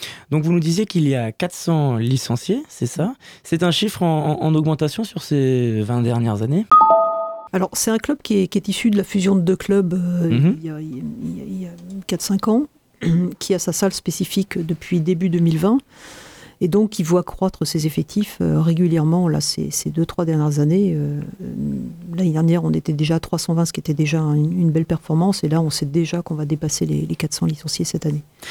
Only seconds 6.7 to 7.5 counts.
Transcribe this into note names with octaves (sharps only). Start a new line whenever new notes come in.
D#6
A5
E5